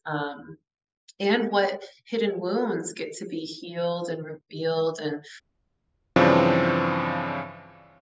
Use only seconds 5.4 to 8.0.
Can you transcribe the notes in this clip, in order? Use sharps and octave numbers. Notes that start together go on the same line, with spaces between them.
G2 C#3 E3 F3 C4 D4